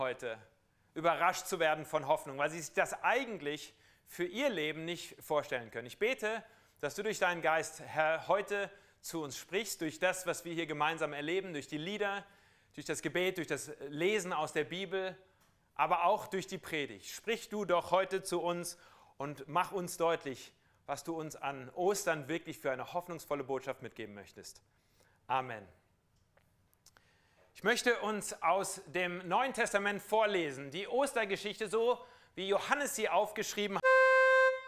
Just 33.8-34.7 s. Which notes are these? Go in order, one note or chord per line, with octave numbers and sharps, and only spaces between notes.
C5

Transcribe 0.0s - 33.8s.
heute, überrascht zu werden von Hoffnung, weil sie sich das eigentlich für ihr Leben nicht vorstellen können. Ich bete, dass du durch deinen Geist, Herr, heute zu uns sprichst, durch das, was wir hier gemeinsam erleben, durch die Lieder, durch das Gebet, durch das Lesen aus der Bibel, aber auch durch die Predigt. Sprich du doch heute zu uns und mach uns deutlich, was du uns an Ostern wirklich für eine hoffnungsvolle Botschaft mitgeben möchtest. Amen. Ich möchte uns aus dem Neuen Testament vorlesen, die Ostergeschichte so, wie Johannes sie aufgeschrieben